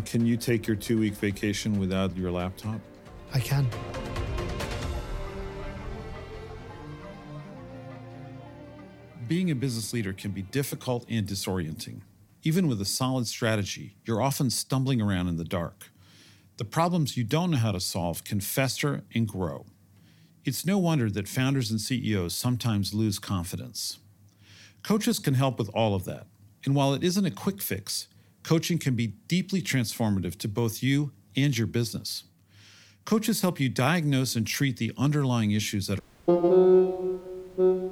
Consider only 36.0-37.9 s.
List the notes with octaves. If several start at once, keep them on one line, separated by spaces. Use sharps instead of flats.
F3
F3
F#3
F#3